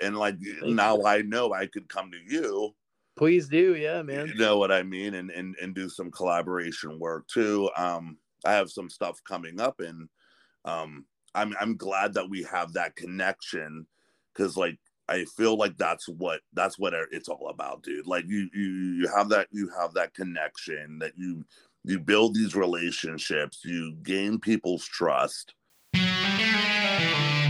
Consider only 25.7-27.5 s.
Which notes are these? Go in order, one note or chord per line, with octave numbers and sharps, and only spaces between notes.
F#3
G3
A3
G#3
G3
E3
D3